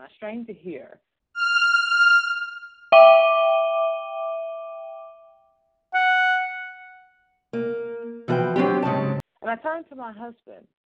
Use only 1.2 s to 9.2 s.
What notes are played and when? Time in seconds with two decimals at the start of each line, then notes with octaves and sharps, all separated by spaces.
1.34 F6
2.92 E5 G5 D6 D#7 G7
5.94 F#5
7.53 A#3
8.28 E3 F3 F#4 G#4 B4 G5
8.56 F#3 C4 D4 G4
8.82 G#2 C#3 F#3 A5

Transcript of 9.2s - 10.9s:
And I turn to my husband.